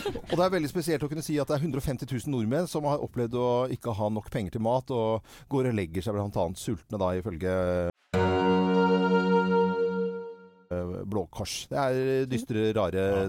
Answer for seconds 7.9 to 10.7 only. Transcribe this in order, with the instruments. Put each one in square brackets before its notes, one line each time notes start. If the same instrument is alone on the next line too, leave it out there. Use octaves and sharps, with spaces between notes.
[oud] F#2 [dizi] A#4